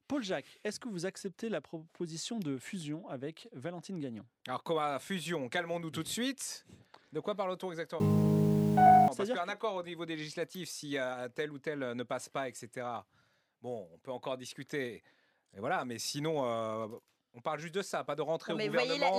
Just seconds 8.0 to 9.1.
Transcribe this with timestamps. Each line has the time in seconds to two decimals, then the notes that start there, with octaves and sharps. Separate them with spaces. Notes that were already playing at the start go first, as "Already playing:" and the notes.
Already playing: G#2 D#3 G#3
8.77 F#5
8.86 F5